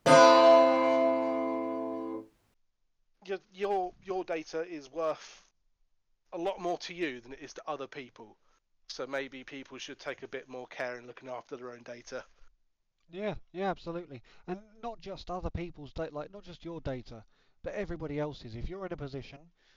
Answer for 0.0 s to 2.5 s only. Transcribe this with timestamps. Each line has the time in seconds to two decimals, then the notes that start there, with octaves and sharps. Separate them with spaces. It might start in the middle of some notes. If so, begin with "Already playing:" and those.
0.06 A2 C4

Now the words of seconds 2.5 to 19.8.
your your your data is worth a lot more to you than it is to other people. So maybe people should take a bit more care in looking after their own data. Yeah, yeah, absolutely. And not just other people's data, like not just your data, but everybody else's. If you're in a position